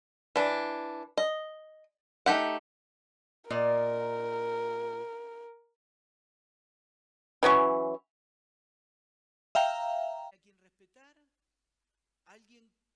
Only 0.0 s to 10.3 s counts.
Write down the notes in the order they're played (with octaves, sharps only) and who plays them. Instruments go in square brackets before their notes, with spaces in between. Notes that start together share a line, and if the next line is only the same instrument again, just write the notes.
[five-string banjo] E3 D4
D#5
A3 D#4 G4 F#5
[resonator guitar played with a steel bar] A#2 D5 D#5 [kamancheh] A#4
[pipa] E3 F#3 C#4 C#6
[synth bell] E5 F5 G5 A#5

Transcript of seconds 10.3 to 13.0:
a quien respetar? ¿Alguien